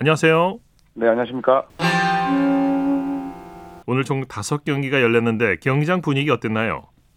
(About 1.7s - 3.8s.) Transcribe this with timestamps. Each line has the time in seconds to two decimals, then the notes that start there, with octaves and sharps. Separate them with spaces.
1.79 E3 F3 G4
2.25 C#4